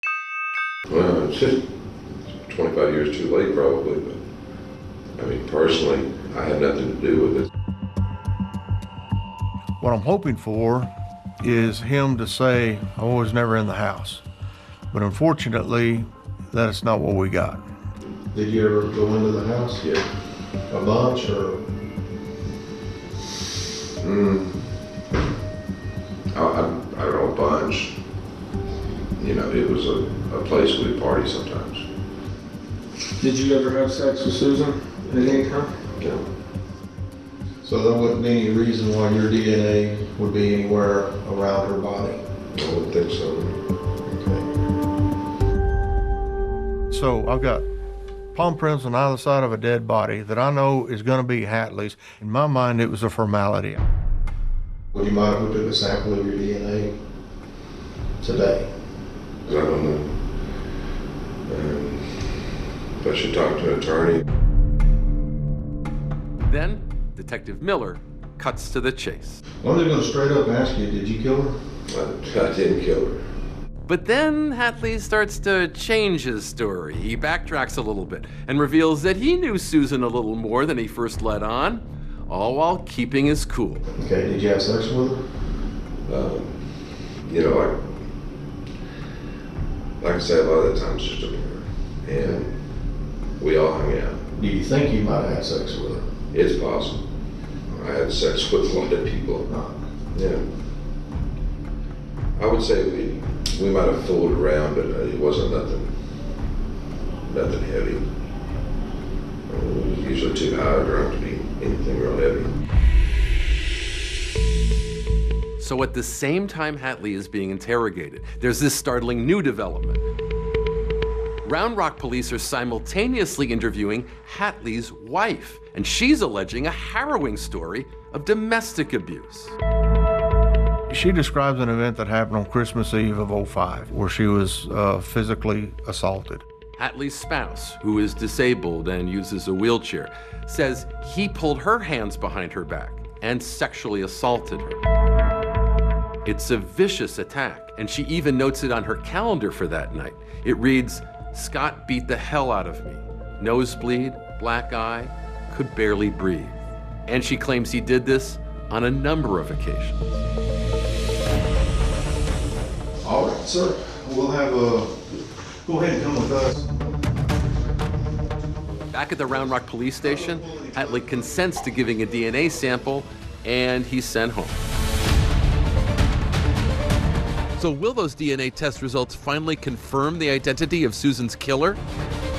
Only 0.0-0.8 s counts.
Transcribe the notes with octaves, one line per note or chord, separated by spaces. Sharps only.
D#6 G6 C#7 E7
D#6 G6 C#7 E7